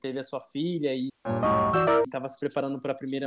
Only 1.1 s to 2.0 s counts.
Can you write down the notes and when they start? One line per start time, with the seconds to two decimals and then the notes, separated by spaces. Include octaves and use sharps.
1.25 G2 A#2 C#5
1.43 C2 F#2 A2 D#5 C#6
1.73 E3 F#4 D5 E6 G6
1.87 E4 A#4 D5 E5 E6